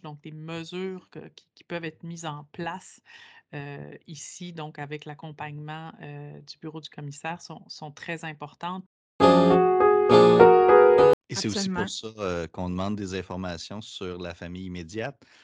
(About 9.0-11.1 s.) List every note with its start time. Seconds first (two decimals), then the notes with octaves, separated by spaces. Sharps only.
9.20 F#2 F3 G#3 D4 G#4
9.50 F#4
9.80 G#4
10.09 A#2 F3 G#3 D4 G#4
10.39 F#4 A#4
10.68 G#4 B4
10.98 D3 G#4 B4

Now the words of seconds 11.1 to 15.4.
et c'est aussi pour ça euh, qu'on demande des informations sur la famille immédiate,